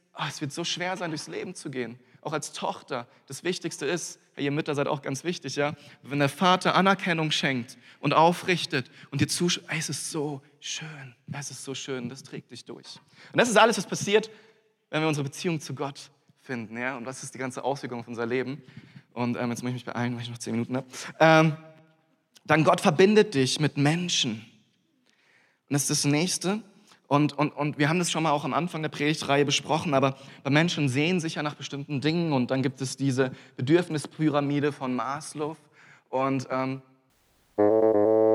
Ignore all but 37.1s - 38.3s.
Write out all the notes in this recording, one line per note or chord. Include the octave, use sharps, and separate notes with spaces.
G#2
A2
A2
G#2
A2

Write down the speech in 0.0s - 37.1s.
oh, es wird so schwer sein, durchs Leben zu gehen auch als Tochter, das Wichtigste ist, ihr Mütter seid auch ganz wichtig, ja, wenn der Vater Anerkennung schenkt und aufrichtet und dir zuschaut, es ist so schön, es ist so schön, das trägt dich durch. Und das ist alles, was passiert, wenn wir unsere Beziehung zu Gott finden, ja, und das ist die ganze Auswirkung auf unser Leben. Und ähm, jetzt muss ich mich beeilen, weil ich noch zehn Minuten habe. Ähm, dann Gott verbindet dich mit Menschen. Und das ist das Nächste. Und, und, und wir haben das schon mal auch am Anfang der Predigtreihe besprochen, aber bei Menschen sehen sich ja nach bestimmten Dingen und dann gibt es diese Bedürfnispyramide von Maslow. Und ähm,